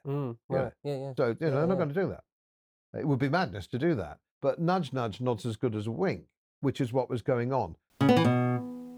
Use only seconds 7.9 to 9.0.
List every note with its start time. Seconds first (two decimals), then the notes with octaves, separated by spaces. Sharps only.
8.01 C#3
8.09 B3
8.17 E3
8.25 B2